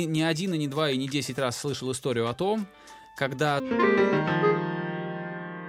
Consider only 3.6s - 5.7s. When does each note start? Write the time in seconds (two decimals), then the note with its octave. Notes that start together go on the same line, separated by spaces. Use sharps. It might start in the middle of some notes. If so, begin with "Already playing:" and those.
Already playing: C4
3.71 A#3
3.79 F4
3.82 G#3 G4
3.97 G3
4.13 D#3
4.27 F3
4.42 G#4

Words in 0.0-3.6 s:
не один, и не два, и не десять раз слышал историю о том, когда